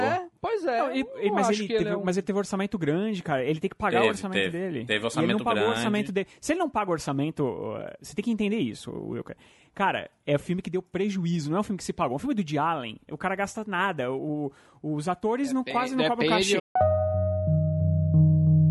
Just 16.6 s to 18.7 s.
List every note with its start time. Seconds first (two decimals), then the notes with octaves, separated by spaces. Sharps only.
16.75 F#5
16.81 F#2 D#5
17.14 F#2
17.47 D#3
17.80 F#2
18.14 D#3
18.47 D#3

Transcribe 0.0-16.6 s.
é, pois é. Não, não mas, ele que teve, é um- mas ele teve orçamento grande, cara. Ele tem que pagar Teve, o orçamento teve. dele. Teve E orçamento ele não pagou o grande. orçamento dele. Se ele não paga o orçamento, uh, você tem que entender isso, Wilker. Cara, é um filme que deu prejuízo, não é um filme que se pagou. É um filme do Woody Allen. O cara gasta nada. O, os atores não, Depende- quase não cobram Depende, cachê.